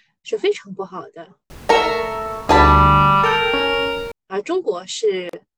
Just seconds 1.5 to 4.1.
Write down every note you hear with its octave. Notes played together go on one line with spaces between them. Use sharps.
A3 A#4 A#5 C#6 E6
D2 G3 G#4 A5 B5
A4 A#4 G5
C#4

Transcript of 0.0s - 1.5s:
是非常不好的，